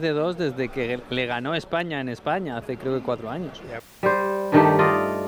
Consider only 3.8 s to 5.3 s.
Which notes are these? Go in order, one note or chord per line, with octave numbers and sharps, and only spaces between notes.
G3 C5
G2 D#3 A3 G4
F4 D5 D#5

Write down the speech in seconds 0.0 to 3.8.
de dos desde que le ganó España en España hace creo que cuatro años.